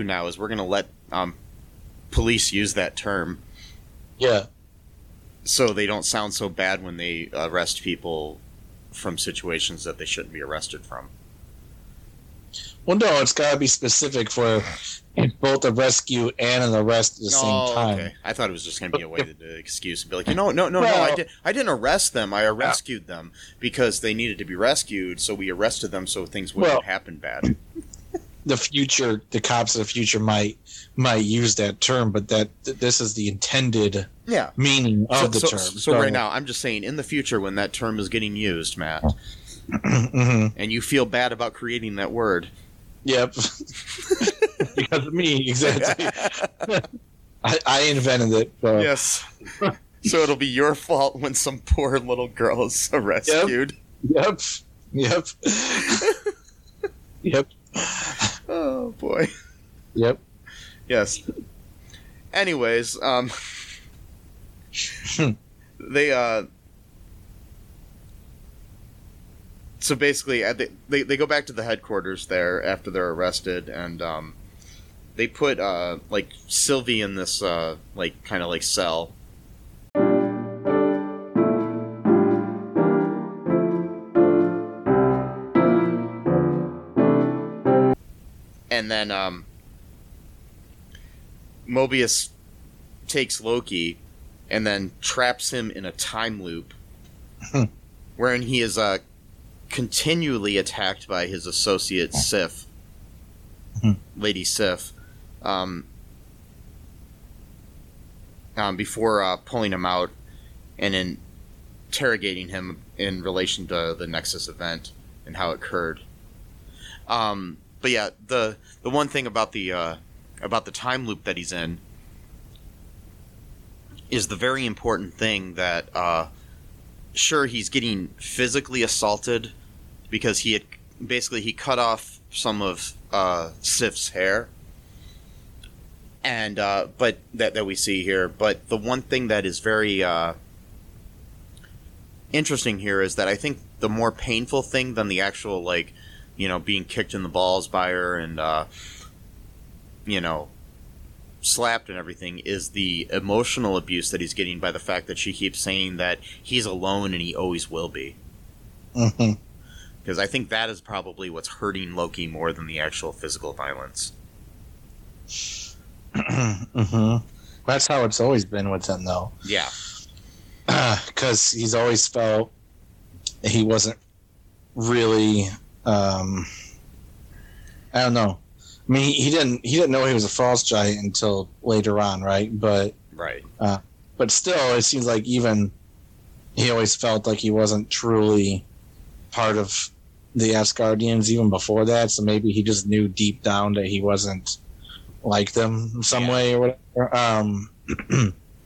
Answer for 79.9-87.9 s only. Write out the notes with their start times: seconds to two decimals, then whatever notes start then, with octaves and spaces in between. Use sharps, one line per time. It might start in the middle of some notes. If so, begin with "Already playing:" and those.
79.95 A#2 G3 D4
80.65 G3 D4 A4 D5
81.35 A#2 A3 E4
82.05 A2 G3 D4 F4
82.76 E3 G3 A#3 D4
83.46 F3 A3 E4
84.15 A2 F3 A3 D4 F4
84.86 C2 C3 G3
85.55 A#2 F3 A#3 E4
86.26 E2 D3 F3
86.96 C3 E3 A3 D4
87.65 C3 G3 C4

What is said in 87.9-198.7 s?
and then um, Mobius takes Loki, and then traps him in a time loop wherein he is uh, continually attacked by his associate Sif, Hmm. Lady Sif, um, um, before uh, pulling him out and in interrogating him in relation to the Nexus event and how it occurred. Um, but yeah, the the one thing about the uh, about the time loop that he's in is the very important thing that uh, sure he's getting physically assaulted because he had basically he cut off some of uh, Sif's hair, and uh, but that that we see here. But the one thing that is very uh, interesting here is that I think the more painful thing than the actual like you know being kicked in the balls by her and uh, you know slapped and everything is the emotional abuse that he's getting by the fact that she keeps saying that he's alone and he always will be. Because I think that is probably what's hurting Loki more than the actual physical violence. hmm That's how it's always been with him, though. Yeah. Because he's always felt he wasn't really. Um, I don't know. I mean, he, he didn't. He didn't know he was a frost giant until later on, right? But Right. but still, it seems like even he always felt like he wasn't truly part of the Asgardians even before that. So maybe he just knew deep down that he wasn't like them some Yeah. way or whatever. Um,